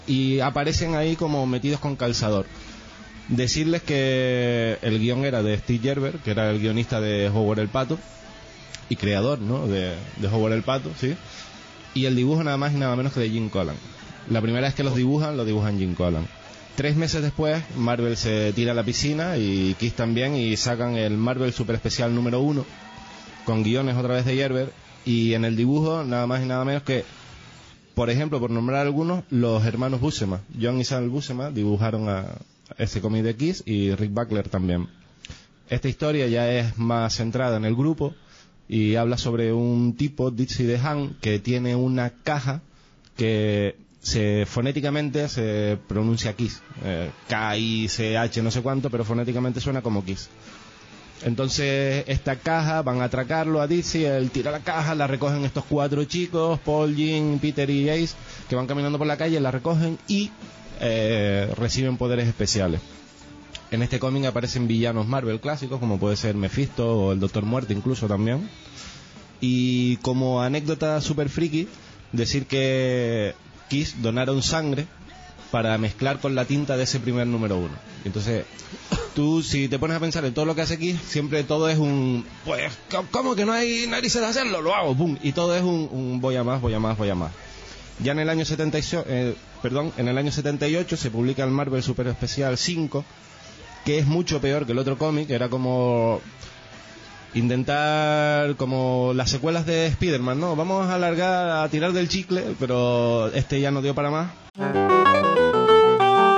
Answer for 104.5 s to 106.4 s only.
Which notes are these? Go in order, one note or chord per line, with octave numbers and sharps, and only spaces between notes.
C#3 G3
G2 G4
E3 G3 F#4
G2 C#5
D5
E3 G3 C#5
E2 B4
B2 F#3 A4
E2 A4
B2 F#3
B2 G4
F#3 A3